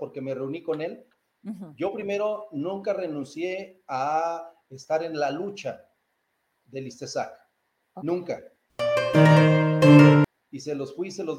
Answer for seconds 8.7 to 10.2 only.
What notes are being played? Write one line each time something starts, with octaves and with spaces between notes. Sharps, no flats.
D5
C5
D#3 D5
A#4
C5
D3 C5
A#4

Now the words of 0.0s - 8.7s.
porque me reuní con él, yo primero nunca renuncié a estar en la lucha del ISTESAC, nunca.